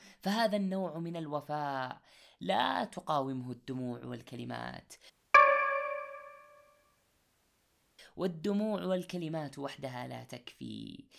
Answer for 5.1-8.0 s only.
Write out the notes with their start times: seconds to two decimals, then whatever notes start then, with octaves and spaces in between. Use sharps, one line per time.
5.34 C#5 D5